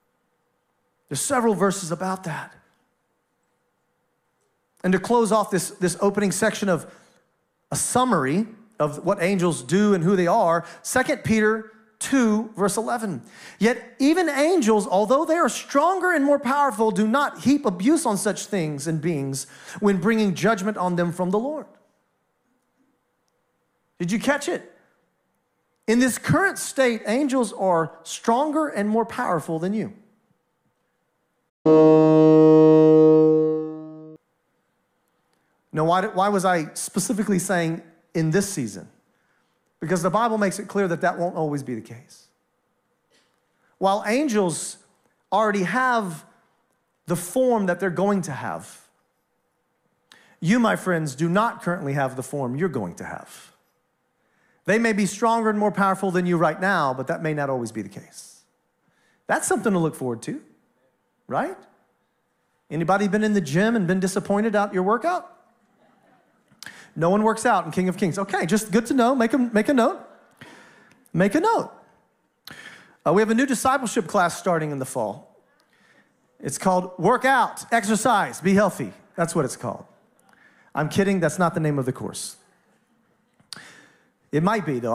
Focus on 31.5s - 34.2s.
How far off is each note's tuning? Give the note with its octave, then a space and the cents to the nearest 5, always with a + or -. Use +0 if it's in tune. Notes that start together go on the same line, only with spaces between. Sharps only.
D#3 +15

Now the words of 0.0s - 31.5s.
There's several verses about that. And to close off this, this opening section of a summary of what angels do and who they are, 2 Peter 2, verse 11. Yet even angels, although they are stronger and more powerful, do not heap abuse on such things and beings when bringing judgment on them from the Lord. Did you catch it? In this current state, angels are stronger and more powerful than you.